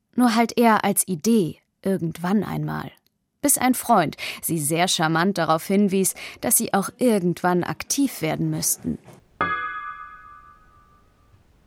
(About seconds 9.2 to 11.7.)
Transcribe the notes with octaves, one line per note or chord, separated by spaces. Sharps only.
D6 D#6 F#6 G#6 C7